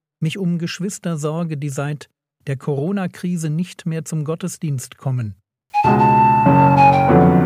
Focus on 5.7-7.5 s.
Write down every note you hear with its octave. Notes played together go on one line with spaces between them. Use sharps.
G#5
C#2 B2 G#3 A5
A5
F#1 F#2 C#3
G#5
G5
F1 F2 D3 F#3 B3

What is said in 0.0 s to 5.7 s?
mich um Geschwister sorge, die seit der Corona-Krise nicht mehr zum Gottesdienst kommen,